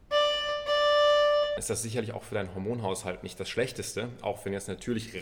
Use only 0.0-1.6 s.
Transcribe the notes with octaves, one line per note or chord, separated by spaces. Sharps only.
D5
D5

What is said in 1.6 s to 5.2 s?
ist das sicherlich auch für deinen Hormonhaushalt nicht das Schlechteste, auch wenn jetzt natürlich